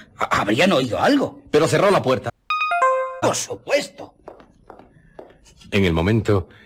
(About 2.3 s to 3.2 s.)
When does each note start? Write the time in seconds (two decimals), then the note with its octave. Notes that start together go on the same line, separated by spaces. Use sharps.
2.50 D#6
2.61 D#6
2.71 F5
2.82 C5